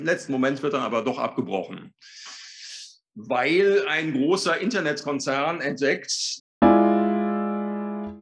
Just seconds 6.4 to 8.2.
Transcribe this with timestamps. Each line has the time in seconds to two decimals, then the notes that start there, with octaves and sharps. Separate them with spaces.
6.62 G#3 E4 F4 D5 G#5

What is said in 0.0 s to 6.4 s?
letzten Moment wird dann aber doch abgebrochen, weil ein großer Internetkonzern entdeckt,